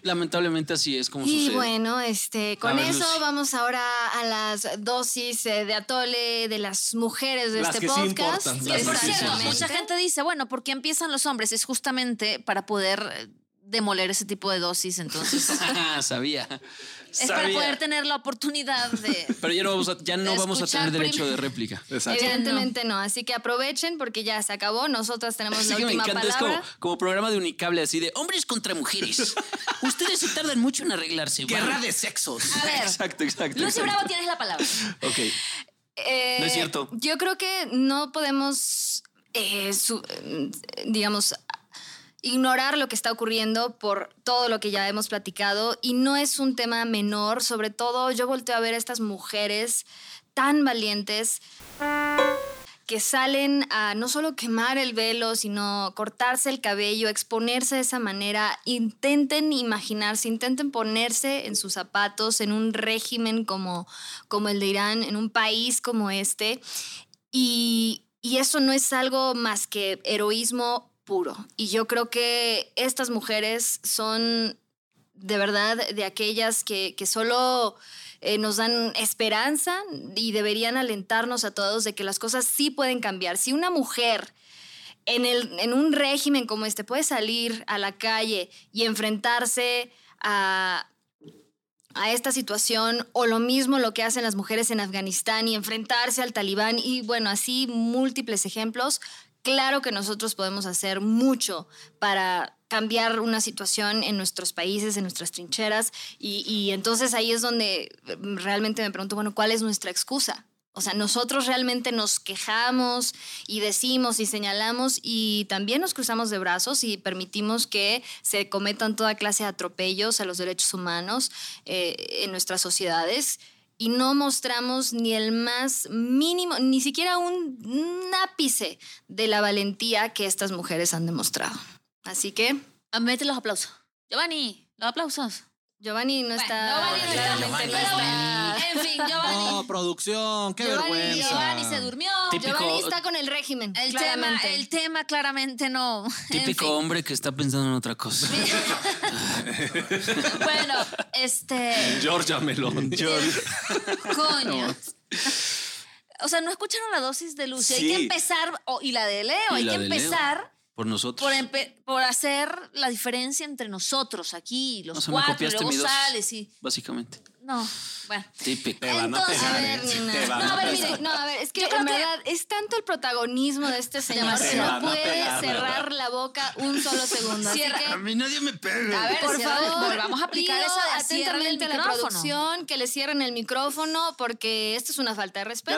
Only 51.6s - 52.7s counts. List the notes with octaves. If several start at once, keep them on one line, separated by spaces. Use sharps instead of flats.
D4
C5 C#5